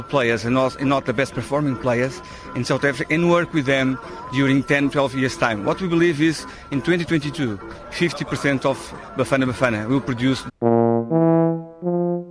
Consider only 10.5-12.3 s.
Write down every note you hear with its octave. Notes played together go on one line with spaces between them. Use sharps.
A#2
E3
F3